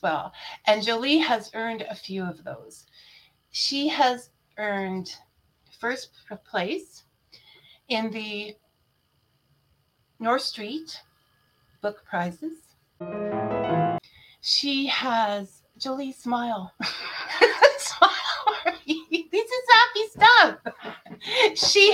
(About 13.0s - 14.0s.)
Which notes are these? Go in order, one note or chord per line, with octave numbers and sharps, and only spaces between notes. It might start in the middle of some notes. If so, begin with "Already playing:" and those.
Already playing: F3 D#5
G#3
A2
B3 E5
F#5
E3 F4 F5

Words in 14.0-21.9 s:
She has Jolie smile. this is happy stuff. she